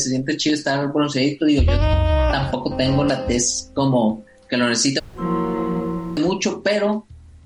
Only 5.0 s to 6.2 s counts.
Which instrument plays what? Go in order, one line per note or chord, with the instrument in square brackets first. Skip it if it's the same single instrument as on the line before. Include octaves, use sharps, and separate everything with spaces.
[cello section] F3 [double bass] F#3 [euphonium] A#3 [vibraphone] E4 C6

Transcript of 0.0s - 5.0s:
se siente chido estar bronceadito, digo, yo tampoco tengo la tez como que lo necesite